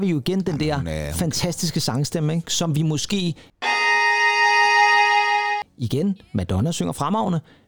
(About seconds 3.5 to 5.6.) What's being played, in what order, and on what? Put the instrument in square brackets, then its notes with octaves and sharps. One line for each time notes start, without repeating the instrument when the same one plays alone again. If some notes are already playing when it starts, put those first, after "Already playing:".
[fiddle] G#4 A#5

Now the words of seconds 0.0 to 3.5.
vi jo igen den der hun er- hun- fantastiske sangstemme, ikke? som vi måske,